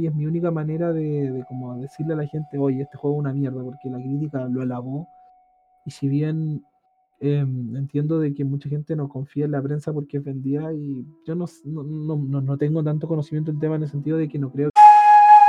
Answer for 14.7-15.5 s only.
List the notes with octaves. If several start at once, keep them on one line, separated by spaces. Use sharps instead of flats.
G#5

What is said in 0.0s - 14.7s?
y es mi única manera de, de como decirle a la gente, oye, este juego es una mierda, porque la crítica lo alabó. Y si bien Em, entiendo de que mucha gente no confía en la prensa porque es vendida y yo no, no, tengo tanto conocimiento del tema en el sentido de que no creo